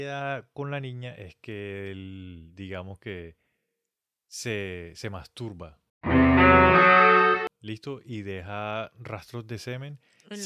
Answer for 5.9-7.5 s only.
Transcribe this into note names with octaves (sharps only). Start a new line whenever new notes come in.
E2 C3
F#3
F#4 A4 D#6 G6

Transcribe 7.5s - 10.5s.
¿listo? Y deja rastros de semen en